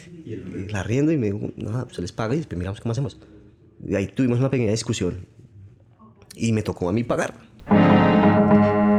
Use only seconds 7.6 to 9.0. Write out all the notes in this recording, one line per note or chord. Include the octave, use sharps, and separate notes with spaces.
G#2 D3 F3 A3 C4 D#4
G#2
G#2
G#2
G#2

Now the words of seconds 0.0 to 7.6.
y la riendo y me dijo, nada, se les paga y después miramos cómo hacemos. Y ahí tuvimos una pequeña discusión y me tocó a mí pagar.